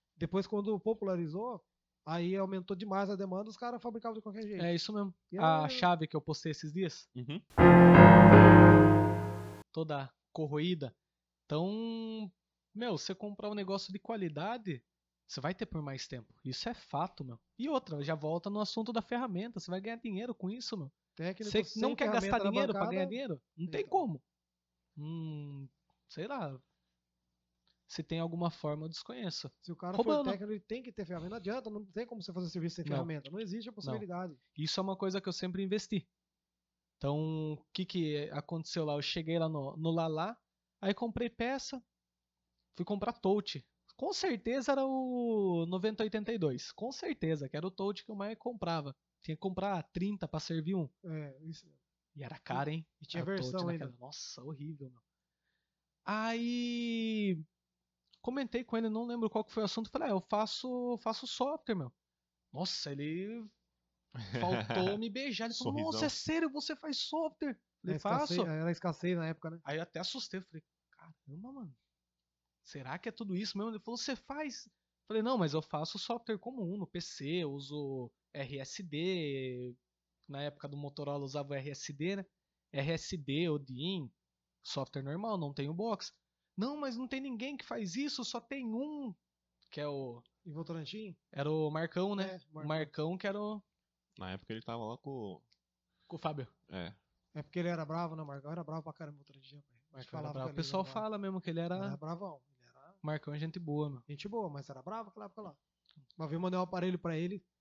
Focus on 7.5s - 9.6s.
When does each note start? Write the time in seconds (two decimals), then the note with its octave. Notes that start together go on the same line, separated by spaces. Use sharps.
7.58 F1 F2 F3
7.94 G#1 G#2 F3
8.31 G#1 G#2 F3 G#3